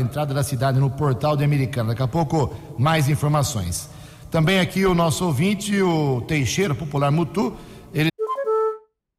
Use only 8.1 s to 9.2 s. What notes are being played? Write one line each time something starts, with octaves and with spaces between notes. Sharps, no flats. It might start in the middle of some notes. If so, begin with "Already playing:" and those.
A4
C6
C#5
A4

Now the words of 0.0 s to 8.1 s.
entrada da cidade no portal de Americana. Daqui a pouco mais informações. Também aqui o nosso ouvinte, o Teixeira Popular Mutu, ele